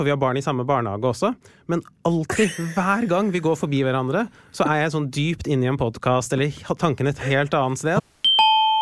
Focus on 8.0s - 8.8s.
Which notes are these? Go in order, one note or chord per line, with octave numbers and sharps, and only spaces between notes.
G7
A5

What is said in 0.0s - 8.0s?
vi har barn i samme barnehage også. Men alltid, hver gang vi går forbi hverandre, så er jeg sånn dypt inne i en podkast, eller har tanken et helt annet sted.